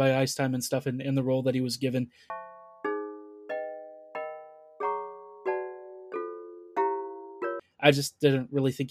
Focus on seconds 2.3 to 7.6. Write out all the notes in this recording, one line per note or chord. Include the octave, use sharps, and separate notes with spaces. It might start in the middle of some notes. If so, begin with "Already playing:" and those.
Already playing: C5 E5 A5 C#6
D#4 G#4 C5
B4 D#5 G5
A#4 D#5 G5 B5
G#4 C#5 F#5 A#5 C#6
F#4 B4 D5 F#5 A5
F4 A4 C5
E4 G4 C5 F5 A#5
F4 A#4 C#5